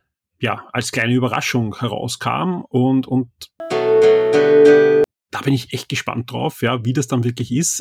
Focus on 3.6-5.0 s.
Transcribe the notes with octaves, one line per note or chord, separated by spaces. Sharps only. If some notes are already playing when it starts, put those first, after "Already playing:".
Already playing: E4
B2 F#3 A3 F#4
B2 F#3 A3
D3 G3 B3 F#4
D3 G3 B3 G4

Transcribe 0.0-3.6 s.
ja als kleine Überraschung herauskam und und